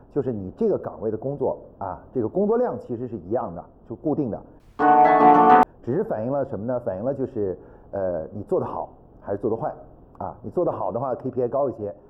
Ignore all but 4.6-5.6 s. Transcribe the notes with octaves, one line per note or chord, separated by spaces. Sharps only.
D3 D#3 F#4
E5 G#5 A5 C#6
A#2 D3 F3
F#3 A4 C6 D6
C3 B3 A4